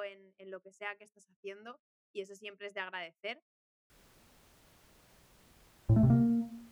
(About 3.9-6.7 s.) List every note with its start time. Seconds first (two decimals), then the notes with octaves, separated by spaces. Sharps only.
5.89 A2
5.96 A3
6.03 C3
6.10 A#3